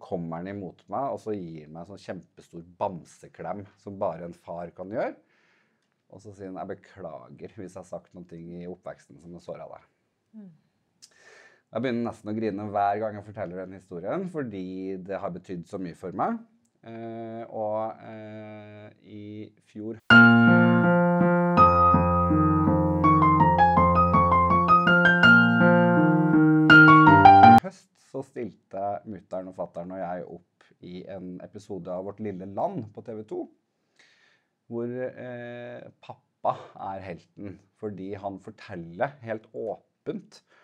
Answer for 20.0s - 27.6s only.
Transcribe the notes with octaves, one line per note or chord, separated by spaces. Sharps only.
A#2 F6
F3
F3
F3
F2 D#6
F2
D#3
F2
D#3 C#6
C6
F2 A#5
G#5
F2 C6
D#6
F2 C#6
C6
F3 C#6
D#6
F3 F6
G6
A#2 F6
F3
D#3
D#3
D#3 F6
C#6
G2 A#5
G5
A#2 G5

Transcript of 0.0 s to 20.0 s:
kommer han imot meg og så gir han meg en sånn kjempestor bamseklem som bare en far kan gjøre. Og så sier han jeg beklager hvis jeg har sagt noe i oppveksten som har såra deg. Mm. Jeg begynner nesten å grine hver gang jeg forteller den historien, fordi det har betydd så mye for meg. Uh, og uh, i fjor